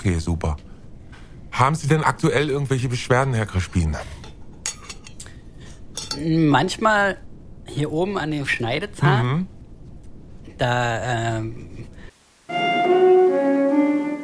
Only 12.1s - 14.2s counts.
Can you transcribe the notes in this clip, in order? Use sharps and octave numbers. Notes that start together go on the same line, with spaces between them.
F5
F#4
C#4
D4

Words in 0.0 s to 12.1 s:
Okay, super. Haben Sie denn aktuell irgendwelche Beschwerden, Herr Crispin? Manchmal hier oben an dem Schneidezahn, Mhm. da, ähm,